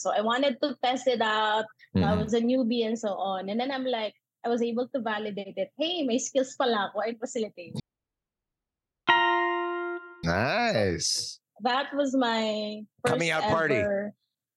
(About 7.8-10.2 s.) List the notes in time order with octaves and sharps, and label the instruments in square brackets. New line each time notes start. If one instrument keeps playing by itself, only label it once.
[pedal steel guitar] F4 A#5